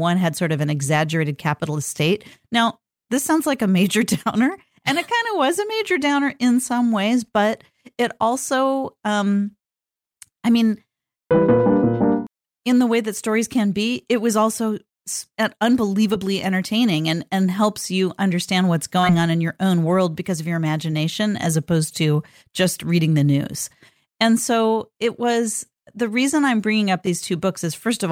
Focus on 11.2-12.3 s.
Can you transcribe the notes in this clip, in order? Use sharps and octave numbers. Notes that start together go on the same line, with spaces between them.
E3 G3 B4
A#2 B4
G3 A#3 D4
A#2
G3 A#3 D4